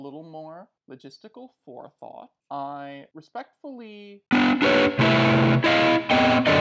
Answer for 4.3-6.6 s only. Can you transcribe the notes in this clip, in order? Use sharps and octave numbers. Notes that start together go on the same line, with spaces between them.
B3 D4
D4 G4 B4 C#5
C3 A3 E4 B4 E5
E4 D#5 F5
B3 C4 D#5 G5
F#2 D3 D5 D#5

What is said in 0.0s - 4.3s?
little more logistical forethought. I respectfully